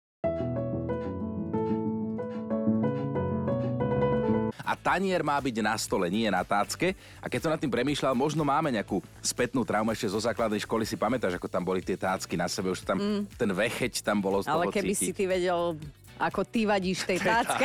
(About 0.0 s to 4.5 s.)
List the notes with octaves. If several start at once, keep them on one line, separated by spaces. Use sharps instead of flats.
E2 E5
B2
B2 C#5
E2
A3 B4
F#2
A3
E3
A2 A4
A2
A2
A3
A3 B4
A3
A3 C#5
A2
C#3 B4
C#3
F#2 B4
A3
B2 C#5
B2
C#2 B4
B4
C#2
B4
A3 B4
A4
A2
B4